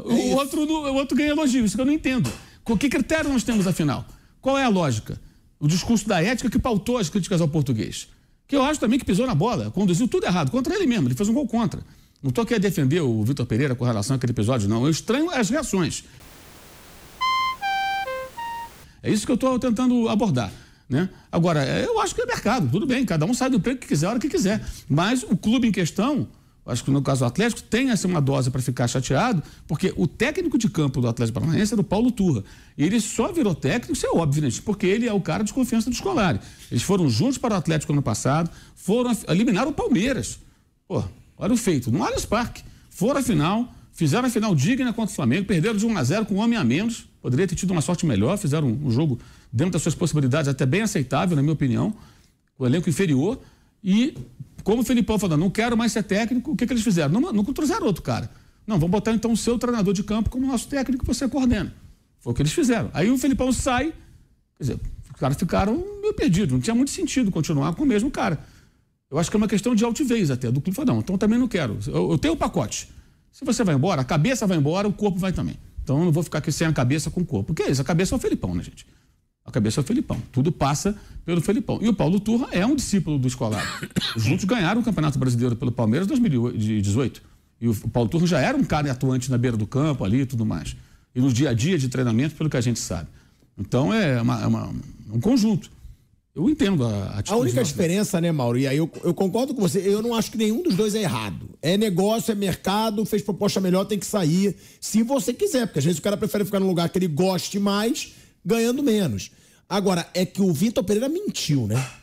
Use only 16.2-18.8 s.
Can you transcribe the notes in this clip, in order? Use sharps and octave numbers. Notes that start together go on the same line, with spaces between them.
C6
G5
C5
A#5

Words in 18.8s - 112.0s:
É isso que eu estou tentando abordar. Né? Agora, é, eu acho que é mercado, tudo bem, cada um sai do emprego que quiser, a hora que quiser. Mas o clube em questão, acho que no caso do Atlético, tem assim, uma dose para ficar chateado, porque o técnico de campo do Atlético Paranaense era o Paulo Turra. E ele só virou técnico, isso é óbvio, né? porque ele é o cara de confiança do Escolari. Eles foram juntos para o Atlético ano passado, foram eliminar o Palmeiras. Pô, olha o feito, no Allianz Parque. Foram à final, fizeram a final digna contra o Flamengo, perderam de 1 a 0 com um homem a menos. Poderia ter tido uma sorte melhor, fizeram um, jogo dentro das suas possibilidades, até bem aceitável, na minha opinião, com o elenco inferior. E, como o Felipão falou, não quero mais ser técnico, o que, que eles fizeram? Não, não trouxeram outro cara. Não, vamos botar então o seu treinador de campo como nosso técnico que você coordena. Foi o que eles fizeram. Aí o Felipão sai, quer dizer, os caras ficaram meio perdidos, não tinha muito sentido continuar com o mesmo cara. Eu acho que é uma questão de altivez até, do clube não, então também não quero. Eu, eu tenho o pacote. Se você vai embora, a cabeça vai embora, o corpo vai também. Então eu não vou ficar aqui sem a cabeça com o corpo. Porque é isso, a cabeça é o Felipão, né, gente? A cabeça é o Felipão. Tudo passa pelo Felipão. E o Paulo Turra é um discípulo do escolar. Juntos ganharam o Campeonato Brasileiro pelo Palmeiras em 2018. E o Paulo Turra já era um cara atuante na beira do campo ali e tudo mais. E no dia a dia de treinamento, pelo que a gente sabe. Então é, uma, é uma, um conjunto. Eu entendo a atitude. A única diferença, né, Mauro? E aí eu, eu, concordo com você. Eu não acho que nenhum dos dois é errado. É negócio, é mercado, fez proposta melhor, tem que sair. Se você quiser, porque às vezes o cara prefere ficar num lugar que ele goste mais, ganhando menos. Agora, é que o Vitor Pereira mentiu, né?